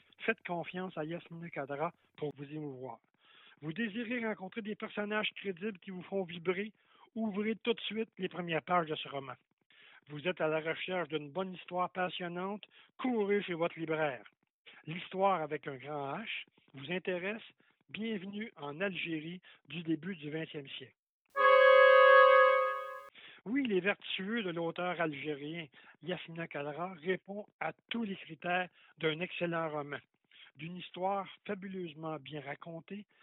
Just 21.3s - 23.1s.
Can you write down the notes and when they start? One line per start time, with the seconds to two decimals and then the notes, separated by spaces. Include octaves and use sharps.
21.38 G#4 C5 C#5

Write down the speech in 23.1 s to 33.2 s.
Oui, Les Vertueux de l'auteur algérien Yasmina Kadra répond à tous les critères d'un excellent roman. d'une histoire fabuleusement bien racontée